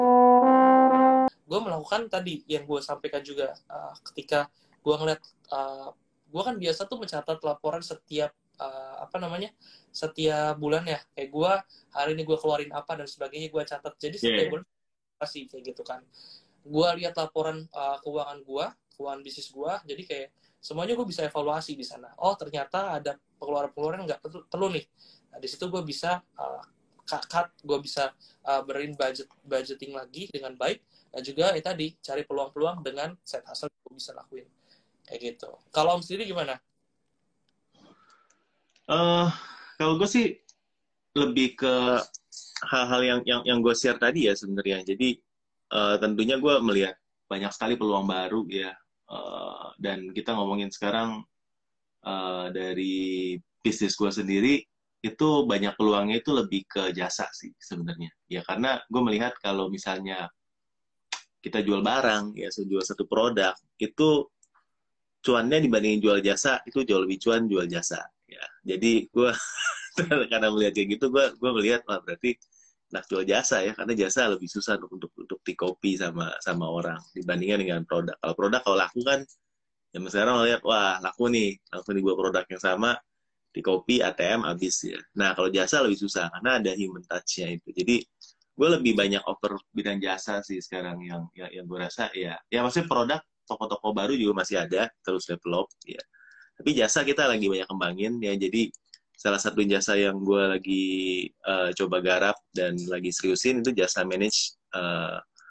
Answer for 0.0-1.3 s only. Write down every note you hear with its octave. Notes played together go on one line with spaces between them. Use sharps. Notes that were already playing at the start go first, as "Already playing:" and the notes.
Already playing: B3
C4
C4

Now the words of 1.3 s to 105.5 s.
gue melakukan tadi yang gue sampaikan juga uh, ketika gue ngeliat uh, gue kan biasa tuh mencatat laporan setiap uh, apa namanya setiap bulan ya. Kayak gue hari ini gue keluarin apa dan sebagainya gue catat. Jadi setiap yeah. bulan pasti kayak gitu kan. Gue lihat laporan uh, keuangan gue keuangan bisnis gue jadi kayak semuanya gue bisa evaluasi di sana. Oh ternyata ada pengeluaran-pengeluaran nggak perlu, perlu nih. Nah di situ gue bisa uh, cut. Gue bisa uh, berin budget budgeting lagi dengan baik. Dan juga ya tadi cari peluang-peluang dengan set hasil gue bisa lakuin. Kayak gitu. Kalau om sendiri gimana uh, kalau gue sih lebih ke hal-hal yang yang yang gue share tadi ya sebenarnya. Jadi uh, tentunya gue melihat banyak sekali peluang baru ya. Uh, dan kita ngomongin sekarang uh, dari bisnis gue sendiri itu banyak peluangnya itu lebih ke jasa sih sebenarnya. Ya karena gue melihat kalau misalnya kita jual barang ya jual satu produk itu cuannya dibandingin jual jasa itu jauh lebih cuan jual jasa ya. Jadi gue karena melihat kayak gitu gue gue melihat wah berarti nak jual jasa ya karena jasa lebih susah untuk untuk, di copy sama sama orang dibandingkan dengan produk. Kalau produk kalau laku kan ya sekarang melihat wah laku nih langsung dibuat produk yang sama di copy ATM habis ya. Nah kalau jasa lebih susah karena ada human touch-nya itu. Jadi gue lebih banyak over bidang jasa sih sekarang yang yang, yang gue rasa ya ya maksudnya produk toko-toko baru juga masih ada terus develop ya tapi jasa kita lagi banyak kembangin ya. Jadi salah satu jasa yang gue lagi uh, coba garap dan lagi seriusin itu jasa manage uh,